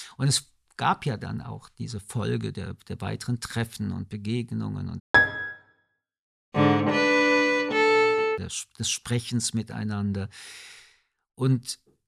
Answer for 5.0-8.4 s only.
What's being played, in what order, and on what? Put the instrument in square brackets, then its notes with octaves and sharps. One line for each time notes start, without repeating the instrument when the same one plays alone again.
[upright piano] G#6
[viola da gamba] G#2 D3
D4 B4
A4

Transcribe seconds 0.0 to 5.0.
Und es gab ja dann auch diese Folge der, der weiteren Treffen und Begegnungen und